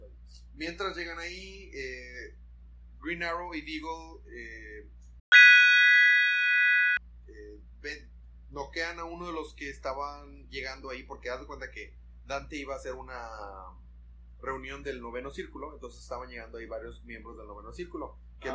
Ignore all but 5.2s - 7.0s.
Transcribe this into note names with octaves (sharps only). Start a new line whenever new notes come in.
F#6 G#6 B6 D#7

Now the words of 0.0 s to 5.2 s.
Mientras llegan ahí, eh, Green Arrow y Deagle eh,